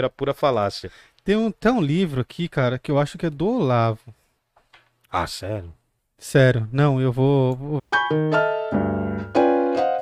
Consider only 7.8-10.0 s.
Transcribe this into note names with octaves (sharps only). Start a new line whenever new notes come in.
G#5 B5 C#6 G6
D#3
A4 D#5 E5 A5 F6
D2 G2
C#4 F4 B4 D5 G5 G#5
C5 D#5 F5 F#5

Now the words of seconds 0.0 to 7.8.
era pura falácia. Tem um, tem um livro aqui, cara, que eu acho que é do Olavo. Ah, sério? Sério, não, eu vou, vou